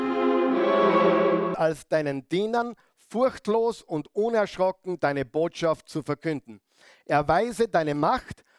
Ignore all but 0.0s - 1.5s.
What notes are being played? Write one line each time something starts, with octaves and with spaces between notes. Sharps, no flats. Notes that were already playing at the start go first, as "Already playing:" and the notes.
Already playing: C4 F4 G#4
F3 G#3 E4 G4 C#5